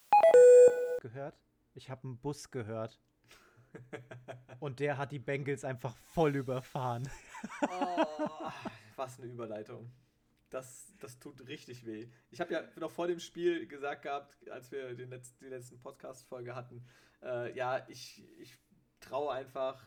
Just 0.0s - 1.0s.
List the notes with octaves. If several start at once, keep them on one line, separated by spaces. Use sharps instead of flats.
G#5
E5
B4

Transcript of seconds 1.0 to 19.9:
gehört? Ich habe einen Bus gehört. Und der hat die Bengals einfach voll überfahren. Oh, was eine Überleitung. Das, das tut richtig weh. Ich habe ja noch vor dem Spiel gesagt gehabt, als wir den Letz-, die letzten Podcast-Folge hatten, äh, ja, ich, ich traue einfach